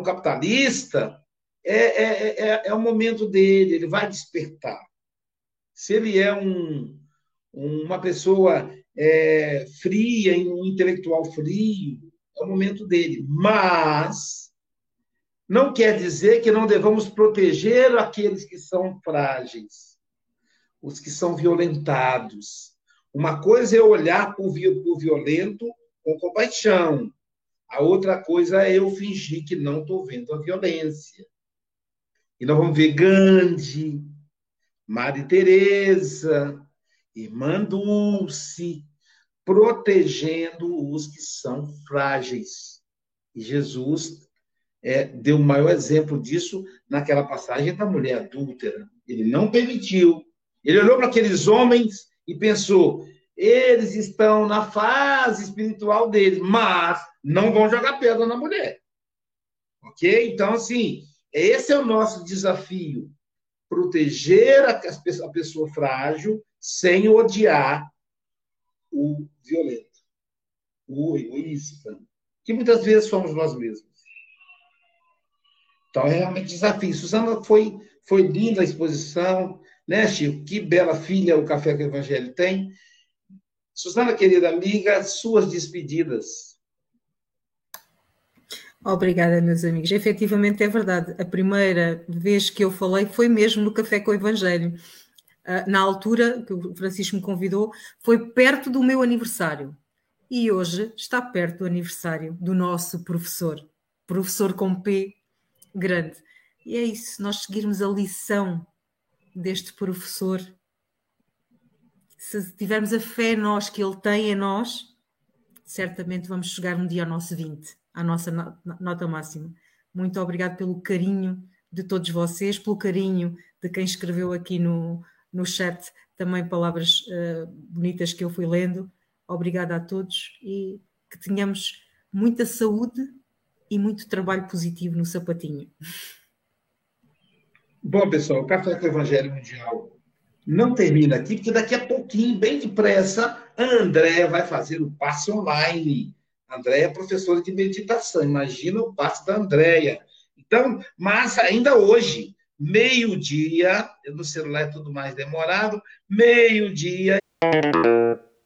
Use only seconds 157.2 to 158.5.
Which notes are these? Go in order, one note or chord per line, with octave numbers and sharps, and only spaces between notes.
E3
D#3
D3
E2
A#2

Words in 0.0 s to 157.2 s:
um capitalista, é, é, é, é o momento dele, ele vai despertar. Se ele é um, uma pessoa é, fria, um intelectual frio, é o momento dele. Mas não quer dizer que não devamos proteger aqueles que são frágeis, os que são violentados. Uma coisa é olhar para o violento com compaixão. A outra coisa é eu fingir que não estou vendo a violência. E nós vamos ver Gandhi, Maria Teresa, Irmã Dulce, protegendo os que são frágeis. E Jesus é, deu o maior exemplo disso naquela passagem da mulher adúltera. Ele não permitiu. Ele olhou para aqueles homens e pensou: eles estão na fase espiritual deles, mas não vão jogar pedra na mulher. Ok? Então, assim, esse é o nosso desafio: proteger a, pessoa frágil sem odiar o violento, o egoísta, que muitas vezes somos nós mesmos. Então, é realmente desafio. Suzana foi, foi linda a exposição, né, Chico? Que bela filha o Café com o Evangelho tem. Suzana, querida amiga, suas despedidas. Obrigada, meus amigos. Efetivamente é verdade. A primeira vez que eu falei foi mesmo no Café com o Evangelho. Ah, na altura que o Francisco me convidou, foi perto do meu aniversário. E hoje está perto do aniversário do nosso professor, professor com P grande. E é isso, nós seguirmos a lição deste professor, se tivermos a fé em nós que ele tem em nós, certamente vamos chegar um dia ao nosso 20, à nossa nota máxima. Muito obrigado pelo carinho de todos vocês, pelo carinho de quem escreveu aqui no, no chat também palavras uh, bonitas que eu fui lendo. Obrigada a todos e que tenhamos muita saúde e muito trabalho positivo no sapatinho. Bom, pessoal, o Café com o Evangelho Mundial não termina aqui, porque daqui a pouquinho, bem depressa, a Andréa vai fazer o passe online. A Andréia é professora de meditação. Imagina o passe da Andréia. Então, mas ainda hoje, meio-dia, no celular é tudo mais demorado, meio-dia,